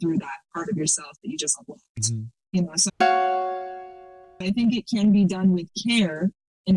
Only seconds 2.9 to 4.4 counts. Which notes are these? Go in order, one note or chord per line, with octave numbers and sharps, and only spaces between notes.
F#4 C#5 F5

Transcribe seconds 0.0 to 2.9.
through that part of yourself that you just unlocked. Mm-hmm. You know, so